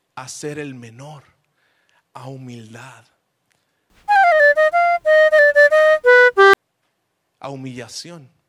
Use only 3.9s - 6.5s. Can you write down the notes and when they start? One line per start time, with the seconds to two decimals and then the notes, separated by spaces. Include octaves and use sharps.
4.09 G#5
4.16 G5
4.24 F5
4.32 D#5
4.40 D5
4.56 D#5
4.73 F5
5.05 D#5
5.32 D#5
5.39 D5
5.55 D5
5.71 D#5
6.05 B4
6.37 G4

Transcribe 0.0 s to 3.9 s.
A ser el menor, a humildad,